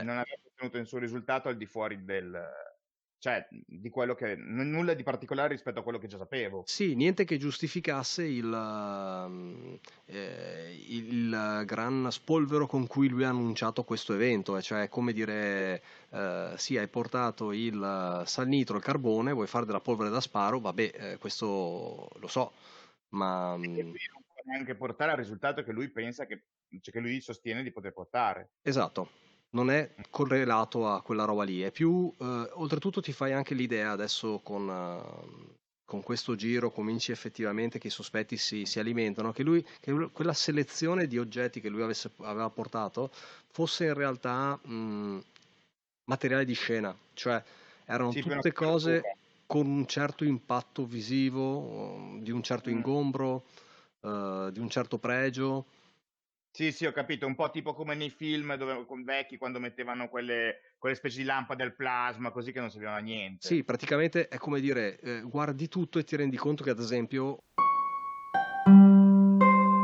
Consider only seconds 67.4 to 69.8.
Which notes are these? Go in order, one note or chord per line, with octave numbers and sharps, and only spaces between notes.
C#6
G5
G3
C5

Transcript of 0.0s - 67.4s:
Sì, non aveva ottenuto nessun risultato al di fuori del, cioè di quello che n- nulla di particolare rispetto a quello che già sapevo. Sì, niente che giustificasse il, eh, il gran spolvero con cui lui ha annunciato questo evento, cioè come dire eh, sì, hai portato il sal nitro, il carbone, vuoi fare della polvere da sparo, vabbè, eh, questo lo so, ma neanche portare al risultato che lui pensa che, cioè che lui sostiene di poter portare. Esatto, non è correlato a quella roba lì, è più, eh, oltretutto ti fai anche l'idea adesso con, uh, con, questo giro, cominci effettivamente che i sospetti si, si alimentano, che, lui, che quella selezione di oggetti che lui avesse, aveva portato fosse in realtà mh, materiale di scena, cioè erano sì, tutte cose con un certo impatto visivo, di un certo mm. ingombro. Uh, di un certo pregio. Sì, sì, ho capito, un po' tipo come nei film dove, con vecchi quando mettevano quelle, quelle specie di lampade al plasma, così che non servivano a niente. Sì, praticamente è come dire, eh, guardi tutto e ti rendi conto che ad esempio